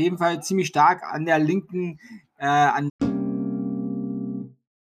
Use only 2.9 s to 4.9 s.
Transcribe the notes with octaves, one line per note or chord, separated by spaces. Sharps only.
C3 G3 A#3 C#4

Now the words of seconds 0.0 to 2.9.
jeden Fall ziemlich stark an der linken, äh, an